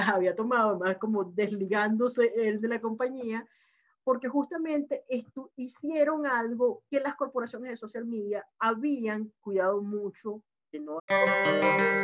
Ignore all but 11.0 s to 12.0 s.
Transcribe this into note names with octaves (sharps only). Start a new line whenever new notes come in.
G3 D5
C5
G3 D5
D#3 D5
G3 C5
G3 A#4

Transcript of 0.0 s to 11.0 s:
había tomado, más como desligándose él de la compañía, porque justamente esto, hicieron algo que las corporaciones de social media habían cuidado mucho de no